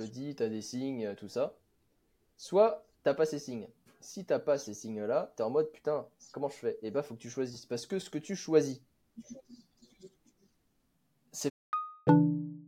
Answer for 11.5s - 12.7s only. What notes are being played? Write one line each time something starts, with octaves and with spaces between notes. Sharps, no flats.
D#6
C#3 E3 D4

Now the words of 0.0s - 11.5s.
le dit, tu as des signes, euh, tout ça. Soit t'as pas ces signes. Si t'as pas ces signes-là, tu es en mode putain, comment je fais? Et bah, faut que tu choisisses. Parce que ce que tu choisis, c'est